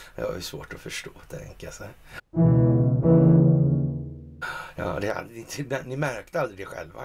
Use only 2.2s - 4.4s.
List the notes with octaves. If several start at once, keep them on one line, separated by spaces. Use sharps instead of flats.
C#2 B2 E3
D#2 C#3 E3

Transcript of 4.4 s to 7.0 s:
Ja, det, ni, ni märkte aldrig det själva?